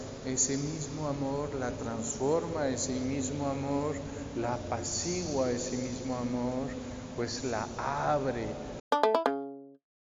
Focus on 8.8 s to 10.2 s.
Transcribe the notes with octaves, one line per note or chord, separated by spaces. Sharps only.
D4
A3
E4
C#3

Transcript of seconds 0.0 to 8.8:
ese mismo amor la transforma, ese mismo amor la apacigua, ese mismo amor pues la abre